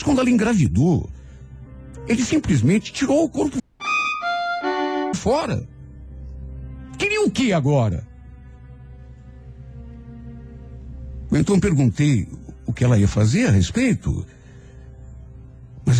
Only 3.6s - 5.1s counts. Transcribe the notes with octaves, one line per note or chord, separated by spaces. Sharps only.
D6 D#6
F5
D4 F#4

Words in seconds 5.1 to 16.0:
fora. Queria o que agora? Então perguntei o que ela ia fazer a respeito, mas